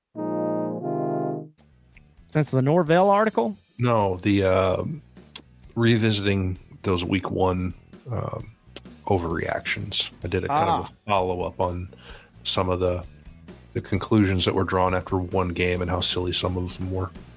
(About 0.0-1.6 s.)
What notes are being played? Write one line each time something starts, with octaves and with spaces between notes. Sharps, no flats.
A#2 F3 G#3 D#4
C3 D#3 G#3 F4